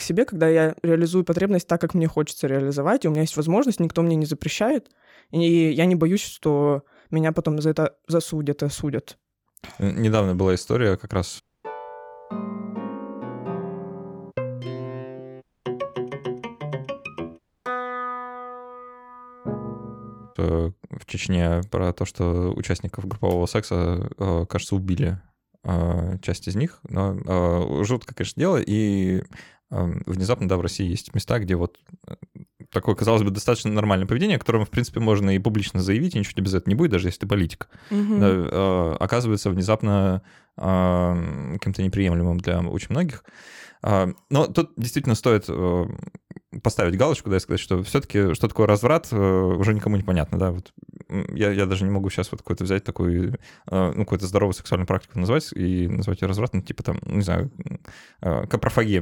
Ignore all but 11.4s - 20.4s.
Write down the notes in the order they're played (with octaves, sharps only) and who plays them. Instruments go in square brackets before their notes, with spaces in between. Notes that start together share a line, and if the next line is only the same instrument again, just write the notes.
[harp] A4 B4 D5 F#5
A2 G3 D#5 C6 D#6
G#3 C4 C#4 D#4 F4 A#4
B2 E4
G2 C#3 F3 G4 G#5 D#6
[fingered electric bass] B2 [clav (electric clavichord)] C5
[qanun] C3 F4 C6
[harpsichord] B2
C#5
B2
C#3
B2
A#3
D3
C3
C#4
D#6
E2
[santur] B3
[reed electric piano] C#2 A#2 G#3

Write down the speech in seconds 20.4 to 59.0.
э, в Чечне про то, что участников группового секса, э, кажется, убили э, часть из них. Но жутко, конечно, дело. И внезапно, да, в России есть места, где вот такое, казалось бы, достаточно нормальное поведение, которое, в принципе, можно и публично заявить, и ничего тебе без этого не будет, даже если ты политик. Угу. Да, оказывается внезапно каким-то неприемлемым для очень многих. Но тут действительно стоит поставить галочку, да, и сказать, что все-таки что такое разврат, э, уже никому не понятно, да, вот я, я даже не могу сейчас вот какой-то взять такую, э, ну, какую-то здоровую сексуальную практику назвать и назвать ее развратом, типа там, не знаю, э, капрофагия